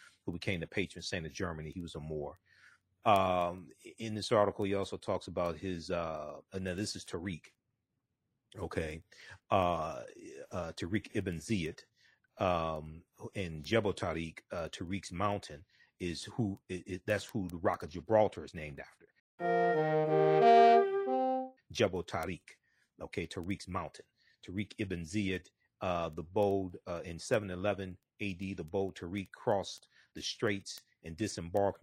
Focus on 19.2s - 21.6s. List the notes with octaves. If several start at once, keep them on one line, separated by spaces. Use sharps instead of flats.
F3 A#4
D#3
D#3 G4
A#3
C4